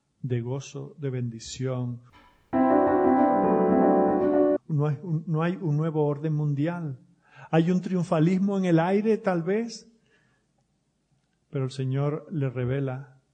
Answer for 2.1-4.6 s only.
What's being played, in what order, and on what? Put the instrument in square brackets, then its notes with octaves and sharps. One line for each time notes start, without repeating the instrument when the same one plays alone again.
[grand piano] C4 E4
D4 F#4
D4 F#4
C4 E4
B3 D4
G3 B3
F#3 A3
F#3
C4 E4
D4 F#4
D4 F#4
D4 F#4
D4 F#4